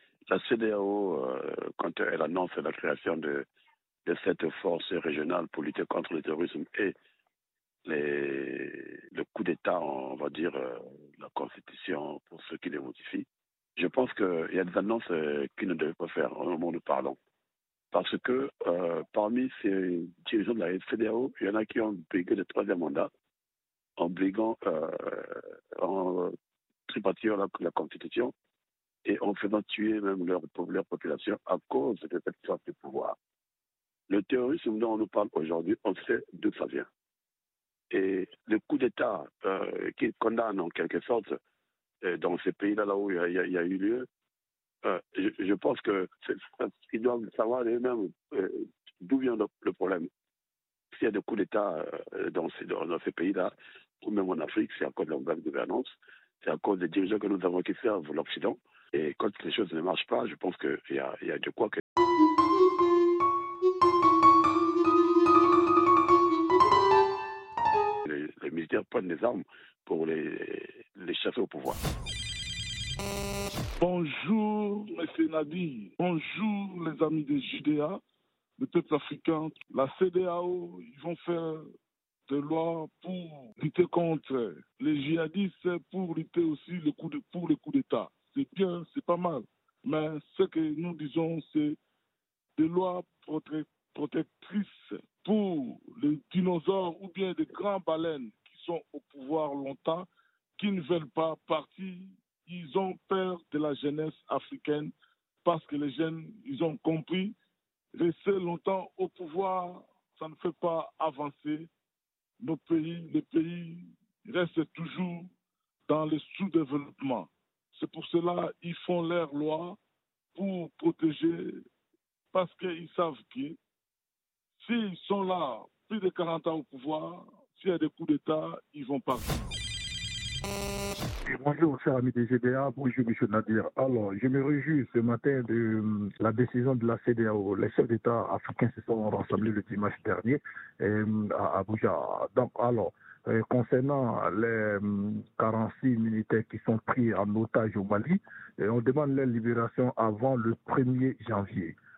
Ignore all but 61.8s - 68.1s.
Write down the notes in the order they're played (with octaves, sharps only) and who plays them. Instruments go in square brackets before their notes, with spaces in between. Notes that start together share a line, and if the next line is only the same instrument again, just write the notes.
[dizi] F4 [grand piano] B5
[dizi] D#4
[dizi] E4 [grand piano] C6
[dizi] G4
F#4
[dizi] F4 [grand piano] C6
[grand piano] C#6
[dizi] F#4
[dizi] F4 [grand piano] C6
[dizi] E4 [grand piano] C#6
[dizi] E4 [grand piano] C#6
[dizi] E4 [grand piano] D6
[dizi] F4
E4
F4
[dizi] E4 [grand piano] D#6
[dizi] F4
E4
F4
[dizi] E4 [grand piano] D#6
[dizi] F4 [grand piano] D6
[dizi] E4 [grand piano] C#6
[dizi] F4 [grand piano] D6
[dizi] E4 [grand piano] D#6
[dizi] F4 [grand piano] D6
[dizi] E4 [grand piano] C#6
[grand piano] D6
[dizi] F4 [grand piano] C#6
[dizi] E4
[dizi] F#4 [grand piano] B5
[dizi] G#4 [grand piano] C6
[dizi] G4 [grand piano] B5
[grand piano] A5
A#5
A5
[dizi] G#4 [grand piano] G#5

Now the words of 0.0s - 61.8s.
La CDAO, euh, quand elle annonce la création de, de cette force régionale pour lutter contre le terrorisme et le coup d'État, on va dire, euh, la Constitution pour ceux qui les modifient, je pense qu'il y a des annonces euh, qu'ils ne devaient pas faire au moment où nous parlons. Parce que euh, parmi ces dirigeants de la FDAO, il y en a qui ont brigué le troisième mandat en briguant, euh, en tripatillant la, la, Constitution et en faisant tuer même leur, leur population à cause de cette sorte de pouvoir. Le terrorisme dont on nous parle aujourd'hui, on sait d'où ça vient. Et le coup d'État euh, qui condamne en quelque sorte euh, dans ces pays-là là où il y, a, eu lieu, euh, je, pense que ils doivent savoir eux-mêmes euh, d'où vient le, problème. S'il y a des coups d'État dans ces, pays-là, ou même en Afrique, c'est à cause de la mauvaise gouvernance, c'est à cause des dirigeants que nous avons qui servent l'Occident. Et quand les choses ne marchent pas, je pense qu'il y a, de quoi que